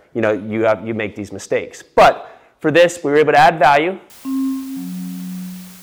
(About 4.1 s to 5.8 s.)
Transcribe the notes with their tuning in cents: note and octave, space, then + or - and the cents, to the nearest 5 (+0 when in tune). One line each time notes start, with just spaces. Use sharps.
C4 +35
F#3 -20